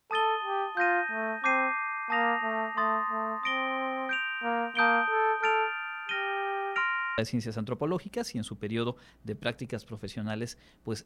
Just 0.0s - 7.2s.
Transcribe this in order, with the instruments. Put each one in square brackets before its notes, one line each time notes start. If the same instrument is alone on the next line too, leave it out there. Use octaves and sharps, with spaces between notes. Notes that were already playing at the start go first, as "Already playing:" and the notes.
[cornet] A4 [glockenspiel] A5 D#6 A6 D#7 G7
[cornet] G4
[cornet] F4 [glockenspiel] G6 A#6 D#7
[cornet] A3
[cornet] C4 [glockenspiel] A5 D6 G6 C7 D#7
[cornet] A#3 [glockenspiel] A5 D#6 A#6 F7
[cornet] A3
[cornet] A3 [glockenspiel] C6 D#6 A6
[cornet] A3
[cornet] C4 [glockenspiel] D#6 A#6 D7 G7
[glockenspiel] G6 D7 F7
[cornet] A#3
[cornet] A#3 [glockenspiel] A5 D#6 G6 D7 G7
[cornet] A4
[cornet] A4 [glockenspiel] F6 A6 D7 F7
[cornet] G4 [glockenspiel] F6 A#6 D#7 G7
[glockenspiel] C6 F6 A#6 D7 F7